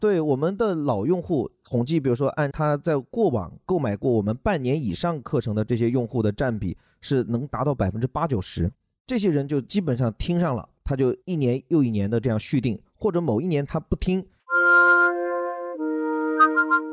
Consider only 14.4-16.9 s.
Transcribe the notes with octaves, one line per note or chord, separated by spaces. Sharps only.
F4 C5 C6 F6
D#4 A#4
D#6 G6
C6 F6
C6 F6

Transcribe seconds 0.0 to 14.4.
对我们的老用户统计，比如说按他在过往购买过我们半年以上课程的这些用户的占比，是能达到百分之八九十。这些人就基本上听上了，他就一年又一年的这样续订，或者某一年他不听。